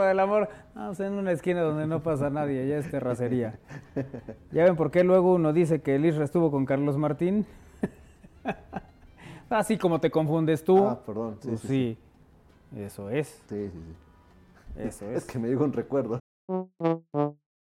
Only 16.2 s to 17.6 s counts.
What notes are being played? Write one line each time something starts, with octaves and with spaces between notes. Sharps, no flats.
F#3
E3
D3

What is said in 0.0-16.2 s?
del amor, no, en una esquina donde no pasa nadie, ya es terracería. ¿Ya ven por qué luego uno dice que el Isra estuvo con Carlos Martín? Así como te confundes tú. Ah, perdón. Sí, pues sí, Eso es. Sí, sí, sí. Eso es. Es que me llegó un recuerdo.